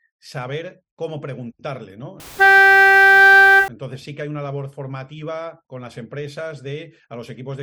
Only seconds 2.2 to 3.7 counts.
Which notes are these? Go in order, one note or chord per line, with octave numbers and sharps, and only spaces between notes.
G4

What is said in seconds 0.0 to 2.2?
saber cómo preguntarle, ¿no?